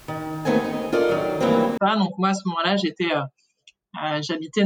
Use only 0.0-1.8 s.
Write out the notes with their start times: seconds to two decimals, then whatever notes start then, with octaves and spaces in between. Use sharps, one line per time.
0.08 D#3
0.45 D#2 D#3 A3 B3 C4 G#5
0.64 D#4
0.92 F4 A4 A#4 D5 D#5
1.09 D#3 F#3
1.40 D2 E3 F#3 G3 A#3 C4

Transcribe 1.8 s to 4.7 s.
pas donc moi à ce moment-là j'étais j'habitais